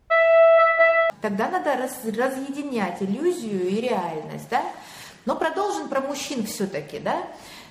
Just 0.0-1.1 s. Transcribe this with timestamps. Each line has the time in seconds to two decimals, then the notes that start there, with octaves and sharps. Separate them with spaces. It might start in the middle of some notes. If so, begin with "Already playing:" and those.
0.11 E5
0.59 E5
0.79 E5